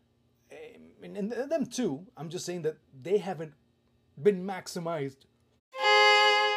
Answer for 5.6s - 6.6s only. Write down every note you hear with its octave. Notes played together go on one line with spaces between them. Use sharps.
G#4 C5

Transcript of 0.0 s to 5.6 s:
And them too. I'm just saying that they haven't been maximized